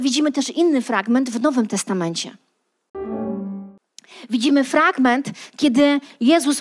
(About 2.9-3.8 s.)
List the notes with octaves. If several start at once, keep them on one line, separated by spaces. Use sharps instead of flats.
G4
A3
C#4
G3